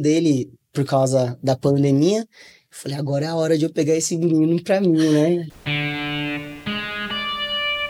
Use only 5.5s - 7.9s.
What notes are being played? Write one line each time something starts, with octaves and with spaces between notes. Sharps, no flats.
D3
G#3
D5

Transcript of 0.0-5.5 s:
dele por causa da pandemia. Falei, agora é a hora de eu pegar esse menino pra mim, né?